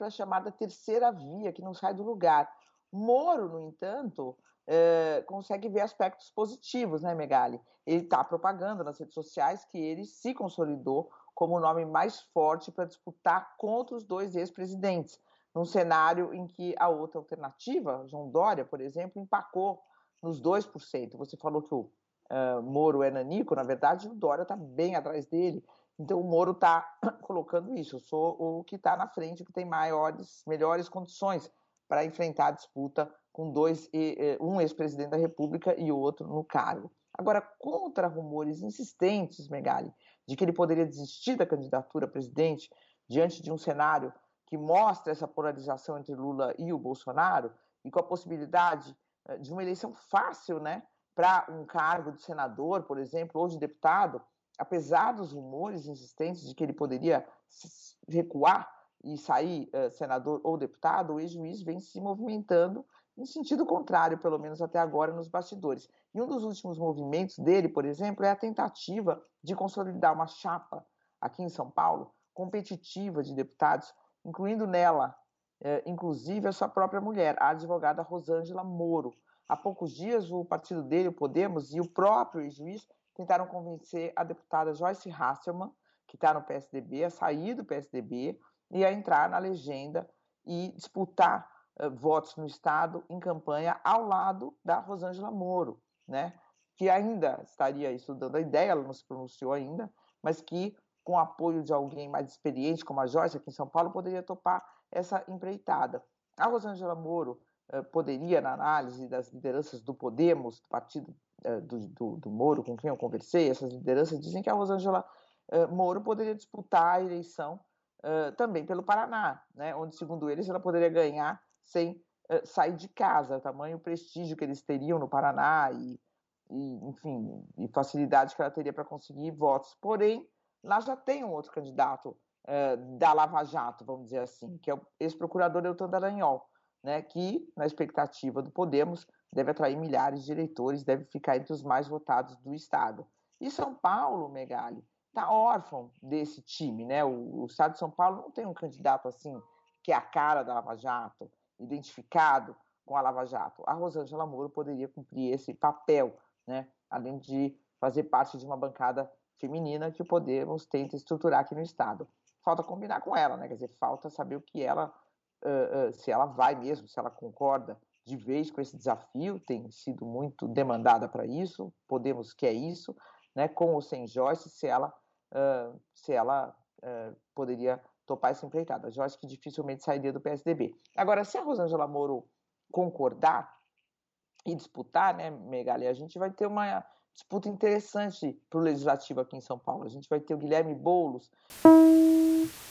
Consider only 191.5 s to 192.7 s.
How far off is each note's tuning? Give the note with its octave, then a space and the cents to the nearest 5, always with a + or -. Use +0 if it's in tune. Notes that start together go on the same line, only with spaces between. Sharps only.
E4 -40